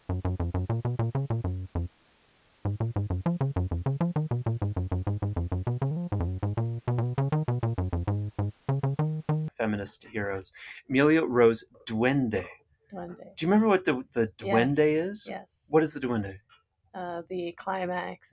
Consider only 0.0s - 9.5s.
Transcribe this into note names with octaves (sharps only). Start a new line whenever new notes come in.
F#2
F#2
F2
F#2
A#2
B2
A#2
C#3
A#2
F#2
F2
G#2
A#2
G#2
F#2
F3
C#3
F#2
F2
C#3
F3
D#3
B2
A#2
G#2
F#2
F#2
G#2
G#2
F2
F#2
B2
C#3
D#3
F3
G#2
F2
F#2
G#2
A#2
B2
A#2
B2
C#3
D#3
B2
A#2
F#2
F2
G#2
G#2
C#3
C#3
D#3
D#3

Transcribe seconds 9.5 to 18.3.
feminist heroes. Amelia Rose Duende. Duende. Do you remember what the the duende Yes. is? Yes. What is the duende? Uh, the climax